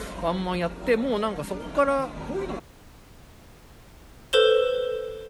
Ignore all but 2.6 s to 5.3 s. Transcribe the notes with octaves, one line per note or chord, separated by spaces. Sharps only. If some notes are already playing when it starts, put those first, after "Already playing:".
A4 B4 C5 E7 G7